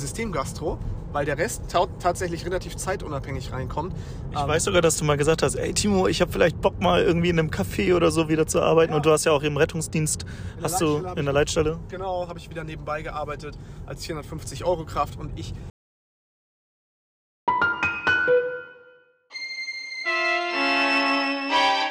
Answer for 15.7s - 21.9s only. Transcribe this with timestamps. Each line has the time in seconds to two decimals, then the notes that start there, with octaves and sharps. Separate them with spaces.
17.48 B5
17.62 F6
17.83 D#7
18.07 F#6
18.28 B4
19.33 C7
20.06 F4 E5 F5
20.53 A3 C#4 E7
21.50 D#4 G4 C#5 G5 A5 B5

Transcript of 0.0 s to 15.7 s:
Systemgastro, weil der Rest ta tatsächlich relativ zeitunabhängig reinkommt. Ich Ähm, weiß sogar, dass du mal gesagt hast, ey Timo, ich habe vielleicht Bock mal irgendwie in einem Café oder so wieder zu arbeiten. Ja. Und du hast ja auch im Rettungsdienst, hast du in der Leitstelle. Genau, habe ich wieder nebenbei gearbeitet als 450 Euro Kraft und ich,